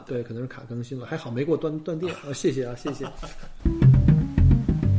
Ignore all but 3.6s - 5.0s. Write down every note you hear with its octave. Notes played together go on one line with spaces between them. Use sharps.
E4
C3
D#1
D#3
C#4
F1
A#3
D#3
G1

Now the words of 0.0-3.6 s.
对，可能是卡更新了，还好没给我断断电。啊， 谢谢啊，谢谢。